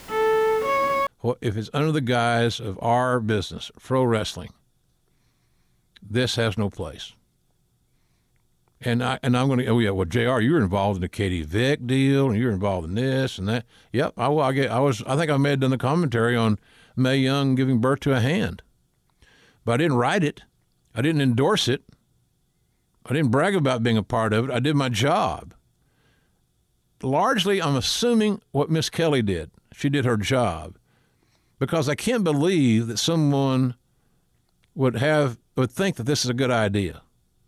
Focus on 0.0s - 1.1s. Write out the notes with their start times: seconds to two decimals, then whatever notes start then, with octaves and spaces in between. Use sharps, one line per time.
0.10 A4
0.65 C#5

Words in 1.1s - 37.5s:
if it's under the guise of our business, pro wrestling. This has no place. And I and I'm going to. Oh yeah, well, Jr. You were involved in the Katie Vick deal, and you were involved in this and that. Yep, I, I, get, I was. I think I made done the commentary on Mae Young giving birth to a hand, but I didn't write it. I didn't endorse it. I didn't brag about being a part of it. I did my job. Largely, I'm assuming what Miss Kelly did. She did her job, because I can't believe that someone would have would think that this is a good idea